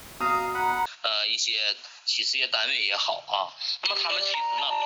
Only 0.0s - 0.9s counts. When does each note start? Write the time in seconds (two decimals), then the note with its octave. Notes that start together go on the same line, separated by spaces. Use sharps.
0.21 B2 F5 A#5 D#6
0.54 F#5 A#5 B5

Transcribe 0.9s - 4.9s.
呃一些企事业单位也好啊，那么他们其实呢